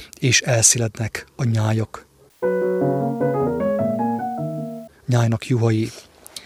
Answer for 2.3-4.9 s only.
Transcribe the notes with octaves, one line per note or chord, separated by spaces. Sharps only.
F#3 B4
F#3
C#3
A#3
C#3 B4
G#4
E2
A#4
G#3 C#5
A#2 E5
A#3 G#5
A#3 F#5
D#3 E5
A#3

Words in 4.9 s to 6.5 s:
nyájnak juhai.